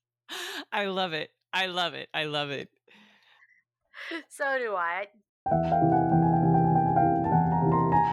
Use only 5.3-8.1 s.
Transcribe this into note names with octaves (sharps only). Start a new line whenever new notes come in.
G5
E2 E5 F#5
F5 G5
C3 E3
F#5 G#5
E2 G5
G#5
G5
C3 E3 G#5
G5
G#5
E2 G5
G#5
F5 G5
C3 E3
A5
E2 F#5 G#5
G#5 A#5
C3 E3
A#5 C6
G#5 A#5